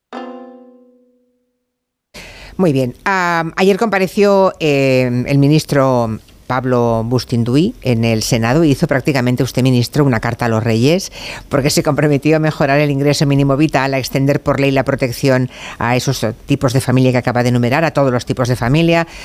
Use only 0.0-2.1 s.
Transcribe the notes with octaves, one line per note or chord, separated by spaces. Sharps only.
B3 C4 F4